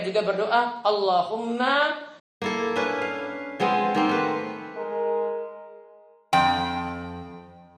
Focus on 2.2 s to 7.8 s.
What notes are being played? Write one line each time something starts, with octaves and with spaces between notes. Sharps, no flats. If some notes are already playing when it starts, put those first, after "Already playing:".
A#3 E4 A4
C#4 D4 E4 B4
F5
F3 G#3 B3 C4
D#3 A#3 C4
A3 B4
G#3 A#4
F2 G5